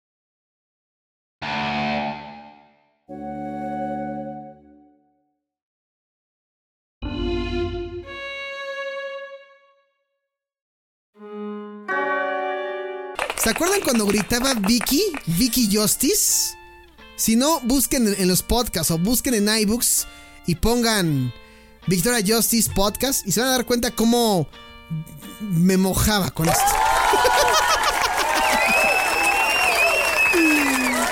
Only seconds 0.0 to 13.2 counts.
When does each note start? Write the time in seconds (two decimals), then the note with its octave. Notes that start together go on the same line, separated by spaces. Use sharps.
1.42 D2
3.09 D2 C#5 F#5
7.02 G#1 F2 B3 D4 F4
8.05 C#5
11.18 G#3
11.88 C#4 F#4 G4 D5